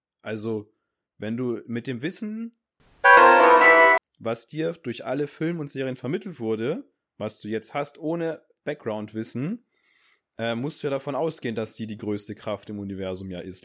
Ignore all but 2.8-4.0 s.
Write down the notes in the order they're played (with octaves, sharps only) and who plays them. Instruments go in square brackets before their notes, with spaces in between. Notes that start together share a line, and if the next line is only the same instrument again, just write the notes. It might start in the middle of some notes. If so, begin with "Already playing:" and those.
[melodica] B4 C#5 G5
[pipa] C4 A#4 [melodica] F4 A5
[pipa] E3 A3 B3
[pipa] E3 G3 [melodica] E5 F#5 B5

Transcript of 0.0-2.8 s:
Also, wenn du mit dem Wissen,